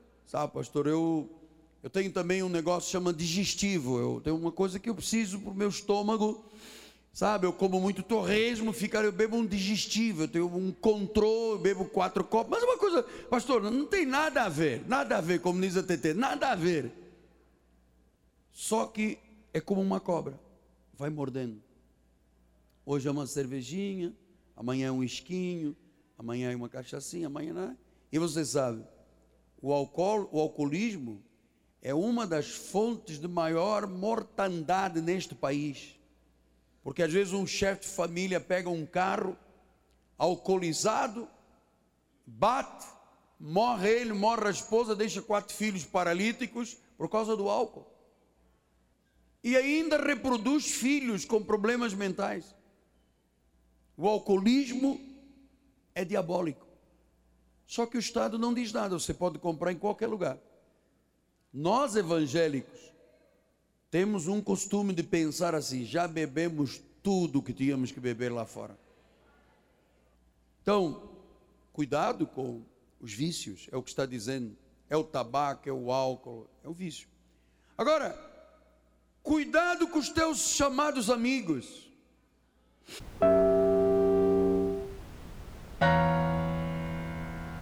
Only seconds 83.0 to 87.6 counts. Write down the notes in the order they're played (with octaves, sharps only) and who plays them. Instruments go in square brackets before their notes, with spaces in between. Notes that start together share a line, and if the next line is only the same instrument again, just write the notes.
[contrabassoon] F#2 [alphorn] G4 [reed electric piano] E5
[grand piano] E2 C#5 F5 A#5 F#6 A#6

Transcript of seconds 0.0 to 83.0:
sabe, pastor, eu, eu tenho também um negócio que chama digestivo, eu tenho uma coisa que eu preciso para o meu estômago, sabe, eu como muito torresmo, fica, eu bebo um digestivo, eu tenho um controle, bebo quatro copos, mas uma coisa, pastor, não tem nada a ver, nada a ver, como diz a TT, nada a ver, só que é como uma cobra, vai mordendo, Hoje é uma cervejinha, amanhã é um esquinho, amanhã é uma cachaçinha, amanhã não é. E você sabe, o, álcool, o alcoolismo é uma das fontes de maior mortandade neste país. Porque às vezes um chefe de família pega um carro alcoolizado, bate, morre ele, morre a esposa, deixa quatro filhos paralíticos por causa do álcool. E ainda reproduz filhos com problemas mentais. O alcoolismo é diabólico. Só que o Estado não diz nada, você pode comprar em qualquer lugar. Nós evangélicos temos um costume de pensar assim: já bebemos tudo que tínhamos que beber lá fora. Então, cuidado com os vícios, é o que está dizendo. É o tabaco, é o álcool, é o vício. Agora, cuidado com os teus chamados amigos.